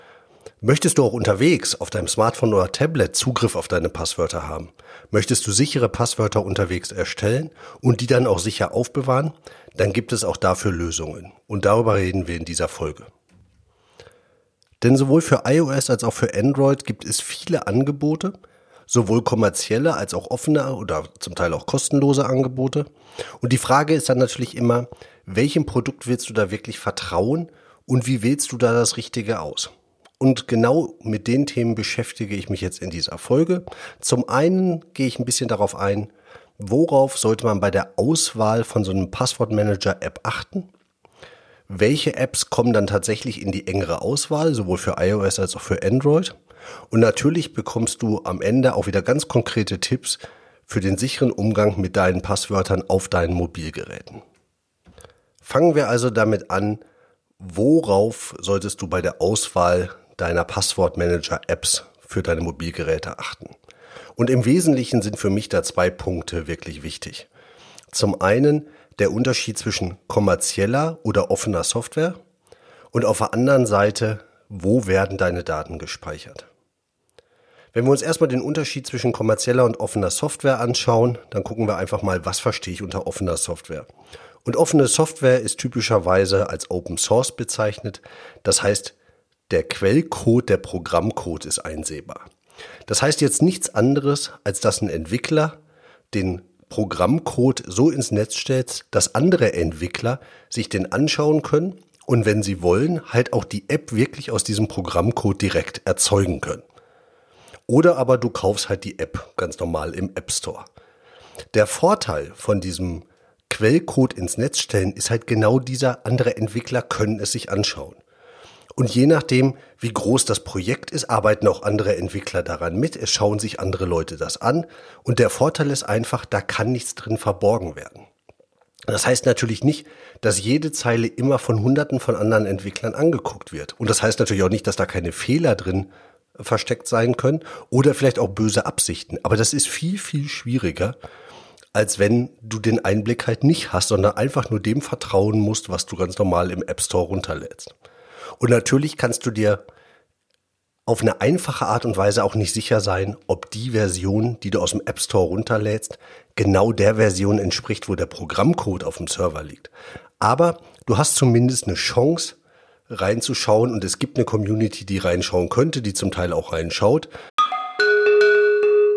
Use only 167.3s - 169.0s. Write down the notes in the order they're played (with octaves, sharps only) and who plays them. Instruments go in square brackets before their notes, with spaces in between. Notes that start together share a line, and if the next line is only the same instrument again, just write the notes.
[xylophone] D#6
F#5
G#4 F#6
G#4
F#6
G#4
G#4